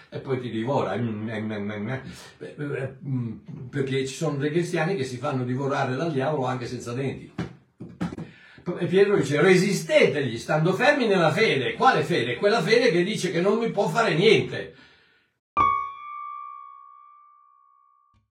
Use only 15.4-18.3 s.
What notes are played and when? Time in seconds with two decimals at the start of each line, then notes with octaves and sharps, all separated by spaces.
15.57 C#6 D6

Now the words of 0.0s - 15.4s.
e poi ti divora, perché ci sono dei cristiani che si fanno divorare dal diavolo anche senza denti. E Pietro dice resistetegli stando fermi nella fede. Quale fede? Quella fede che dice che non mi può fare niente